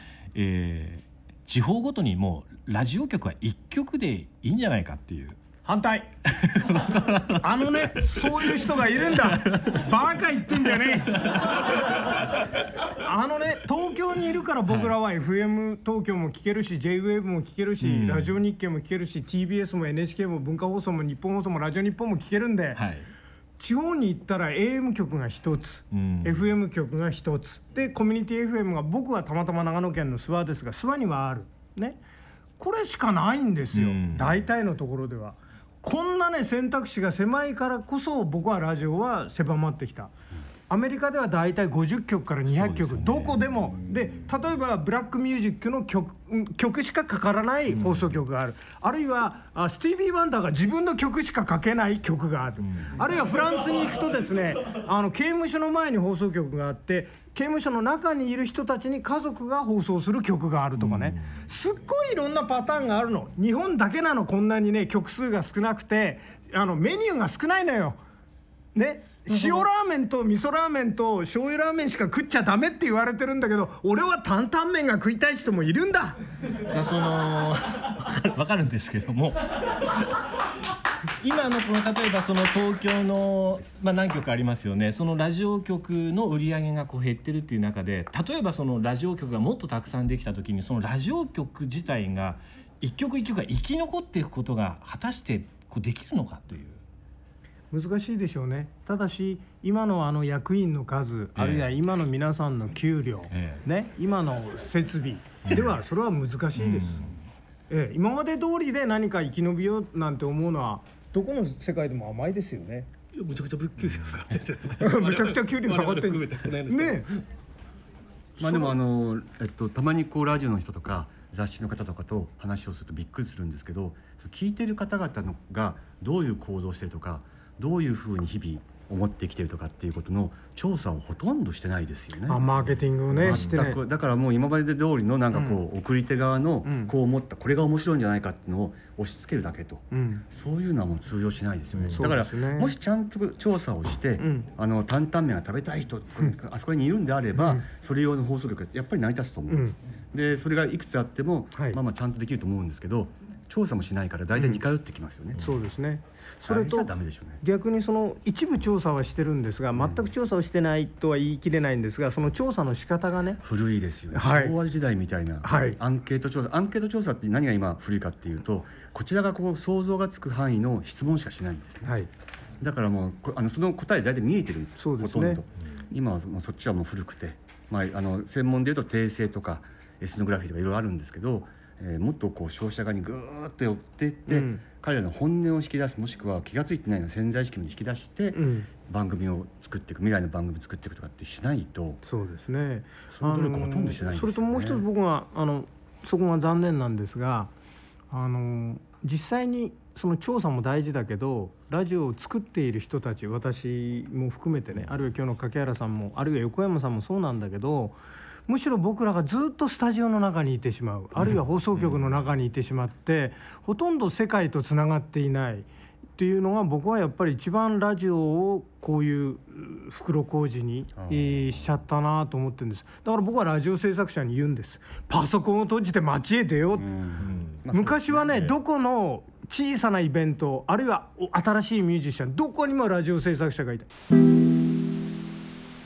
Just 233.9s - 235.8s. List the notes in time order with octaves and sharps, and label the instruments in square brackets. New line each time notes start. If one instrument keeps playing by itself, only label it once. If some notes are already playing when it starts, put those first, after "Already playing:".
[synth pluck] E3 G#3 B3 E4 G4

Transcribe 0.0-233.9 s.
えー地方ごとにもうラジオ局は一局でいいんじゃないかっていう反対。あのねそういう人がいるんだ。バカ言ってんじゃねえ。あのね東京にいるから僕らは FM 東京も聞けるし JWAVE も聞けるし、うん。ラジオ日経も聞けるし TBS も NHK も文化放送も日本放送もラジオ日本も聞けるんで、はい。地方に行ったら AM 局が一つ、うん。FM 局が一つ。でコミュニティ FM が僕はたまたま長野県の諏訪ですが諏訪にはある。ね。これしかないんですよ、うん。大体のところではこんなね選択肢が狭いからこそ僕はラジオは狭まってきた。アメリカでは大体50曲から200曲、どこでも。で例えばブラックミュージックの曲曲しかかからない放送局がある、あるいはあスティービー・ワンダーが自分の曲しかかけない曲がある、あるいはフランスに行くとですねあの刑務所の前に放送局があって刑務所の中にいる人たちに家族が放送する曲があるとかね、すっごいいろんなパターンがあるの。日本だけなの。こんなにね曲数が少なくて。あのメニューが少ないのよ。ね、塩ラーメンと味噌ラーメンと醤油ラーメンしか食っちゃダメって言われてるんだけど俺は担々麺が食いたい人もいるんだ。だそのわかるんですけども。今のこの例えばその東京の、まあ、何局ありますよね。そのラジオ局の売り上げがこう減ってるっていう中で例えばそのラジオ局がもっとたくさんできた時にそのラジオ局自体が一曲一曲が生き残っていくことが果たしてこうできるのかという。難しいでしょうね。ただし今のあの役員の数、あるいは今の皆さんの給料、えね、今の設備ではそれは難しいです、ええ、今まで通りで何か生き延びようなんて思うのはどこの世界でも甘いですよね。いやむちゃくちゃ給料下がってるじゃないですか。むちゃくちゃ給料下がってるねまあでもあの、えっと、たまにこうラジオの人とか雑誌の方とかと話をするとびっくりするんですけど聞いてる方々のがどういう行動をしてるとかどういうふうに日々思ってきてるとかっていうことの調査をほとんどしてないですよね。あマーケティングをね全くだからもう今まで通りのなんかこう、送り手側のうん。こう思ったこれが面白いんじゃないかっていうのを押し付けるだけと、うん。そういうのはもう通用しないですよね、うん。だからね。もしちゃんと調査をして、ん。あの担々麺が食べたい人、あそこにいるんであれば、それ用の放送局がやっぱり成り立つと思うんです、でそれがいくつあっても、はい。まあまあちゃんとできると思うんですけど調査もしないから大体似通ってきますよね、そうですね。それとそれじゃダメでしょうね。逆にその一部調査はしてるんですが全く調査をしてないとは言い切れないんですがその調査の仕方がね古いですよね、はい。昭和時代みたいな、はい。アンケート調査。アンケート調査って何が今古いかっていうとこちらがこう想像がつく範囲の質問しかしないんですね、はい。だからもうこあのその答え大体見えてるんですそうですね。ほとんど。今はもうそっちはもう古くて、まあ、あの専門でいうと訂正とかエスノグラフィーとかいろいろあるんですけど、えーもっとこう消費者側にぐーっと寄っていって、うん。彼らの本音を引き出すもしくは気が付いてないのを潜在意識に引き出して、うん。番組を作っていく未来の番組を作っていくとかってしないとそうですね。その努力ほとんどしてないね。それともう一つ僕はあのそこが残念なんですがあの実際にその調査も大事だけどラジオを作っている人たち私も含めてねあるいは今日の柿原さんもあるいは横山さんもそうなんだけどむしろ僕らがずっとスタジオの中にいてしまう。あるいは放送局の中にいてしまってほとんど世界とつながっていないっていうのが僕はやっぱり一番ラジオをこういうう袋小路に、しちゃったなと思ってるんです。だから僕はラジオ制作者に言うんです。パソコンを閉じて街へ出よう、まあ昔はねどこの小さなイベントあるいはお新しいミュージシャンどこにもラジオ制作者がいた。